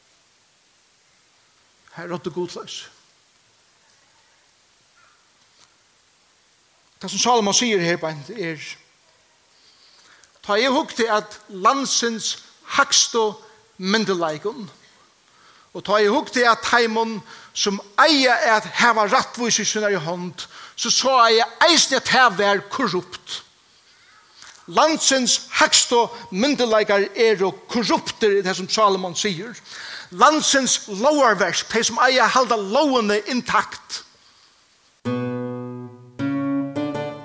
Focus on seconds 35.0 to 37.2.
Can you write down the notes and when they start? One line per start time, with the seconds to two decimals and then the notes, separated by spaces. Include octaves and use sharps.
35.05 B2 B3
36.19 C#3 C#4
36.76 D3 D4
36.94 D3 D4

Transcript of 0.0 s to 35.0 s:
her rått er godløs. Det som Salomon sier her på en er, ta jeg hukte at landsens hakstå myndelaikon, Og ta i hukte at heimon som eia er at heva rattvis i sinna i hånd, så sa eia eisne at heva er korrupt. Landsens hagstå myndelagar er og korrupter i det som Salomon sier. Landsens lovarvers, de som eia halda lovene intakt,